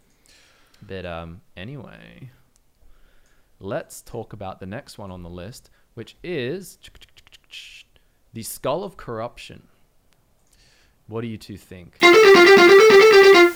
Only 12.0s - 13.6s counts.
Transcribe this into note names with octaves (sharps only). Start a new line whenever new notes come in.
F4
A4
G4
F4
G4
F4
G4
A4
G4
A4
G4
G4
F4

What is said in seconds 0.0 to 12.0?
But um, anyway, let's talk about the next one on the list, which is the Skull of Corruption. What do you two think?